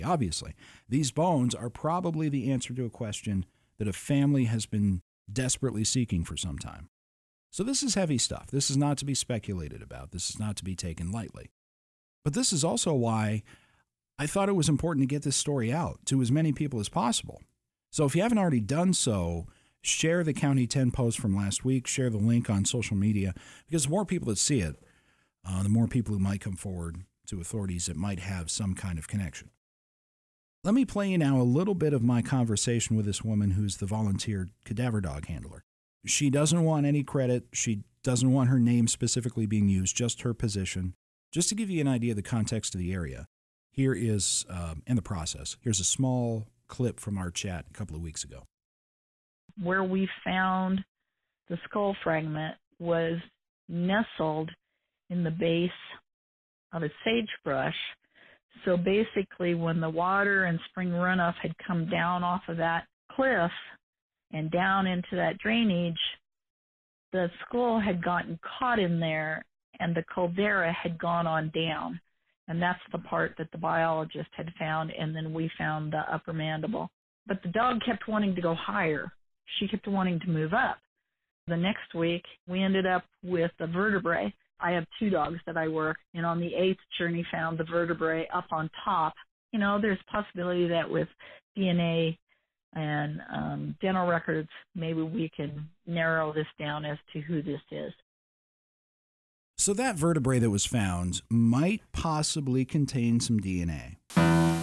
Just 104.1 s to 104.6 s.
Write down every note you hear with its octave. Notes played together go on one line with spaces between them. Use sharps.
E2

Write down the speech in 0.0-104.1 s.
Obviously, these bones are probably the answer to a question that a family has been desperately seeking for some time. So this is heavy stuff. This is not to be speculated about. This is not to be taken lightly. But this is also why I thought it was important to get this story out to as many people as possible so if you haven't already done so, share the County 10 post from last week, share the link on social media, because the more people that see it, uh, the more people who might come forward to authorities that might have some kind of connection. Let me play you now a little bit of my conversation with this woman who's the volunteer cadaver dog handler. She doesn't want any credit. She doesn't want her name specifically being used, just her position. Just to give you an idea of the context of the area, here is, um, in the process, here's a small clip from our chat a couple of weeks ago. Where we found the skull fragment was nestled in the base of a sagebrush. So basically, when the water and spring runoff had come down off of that cliff and down into that drainage, the skull had gotten caught in there and the caldera had gone on down. And that's the part that the biologist had found, and then we found the upper mandible. But the dog kept wanting to go higher. She kept wanting to move up. The next week, we ended up with the vertebrae. I have two dogs that I work, and on the eighth journey, found the vertebrae up on top. You know, there's possibility that with DNA and um, dental records, maybe we can narrow this down as to who this is. So that vertebrae that was found might possibly contain some DNA.